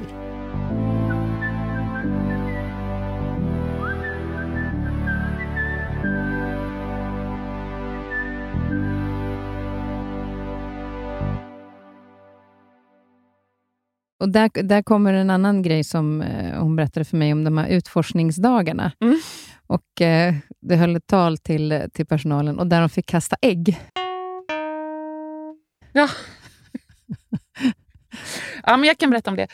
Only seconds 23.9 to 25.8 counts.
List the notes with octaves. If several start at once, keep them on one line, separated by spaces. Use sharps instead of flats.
F#4
D#4